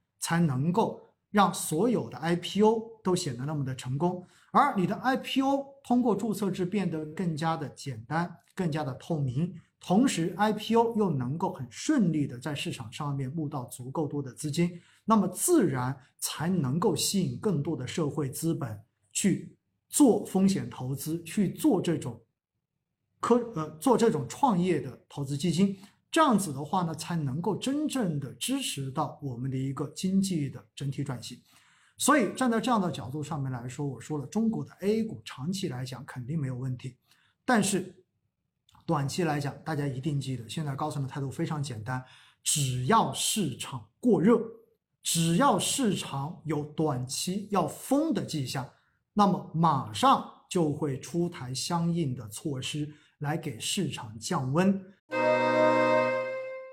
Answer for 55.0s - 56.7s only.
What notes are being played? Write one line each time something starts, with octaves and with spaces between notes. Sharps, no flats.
B2 D#4 C5